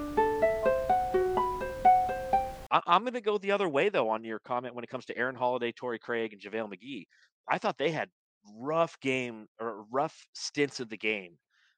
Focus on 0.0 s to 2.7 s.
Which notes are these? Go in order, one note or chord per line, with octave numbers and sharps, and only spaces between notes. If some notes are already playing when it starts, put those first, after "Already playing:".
Already playing: D4
A4
E5
C5
F#5
F#4
B5
C5
F#5
C5
G5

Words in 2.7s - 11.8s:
I, am going to go the other way, though, on your comment when it comes to Aaron Holiday, Torrey Craig, and JaVale McGee. I thought they had rough game or rough stints of the game